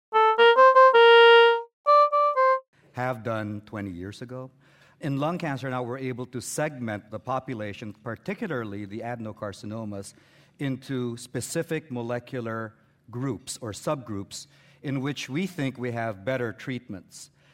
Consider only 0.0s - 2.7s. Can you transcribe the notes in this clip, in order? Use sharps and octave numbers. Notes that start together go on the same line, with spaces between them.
A4
A#4
C5
C5
A#4
D5
D5
C5